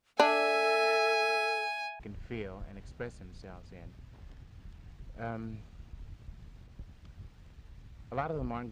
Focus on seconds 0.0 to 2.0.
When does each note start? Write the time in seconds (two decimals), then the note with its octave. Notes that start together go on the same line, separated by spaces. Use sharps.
0.20 D4 A4 E5 G#5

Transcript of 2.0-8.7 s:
can feel and express themselves in. Um, a lot of them aren't